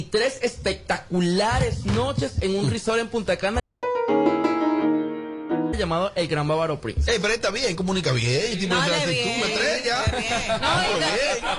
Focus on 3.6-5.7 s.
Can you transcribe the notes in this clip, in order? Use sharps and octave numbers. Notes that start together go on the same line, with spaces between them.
B4
A#4
D#3 A#3 C#4 G#4
E4
E4
D#4
D#3 A#3 D#4
E3 B3 D#4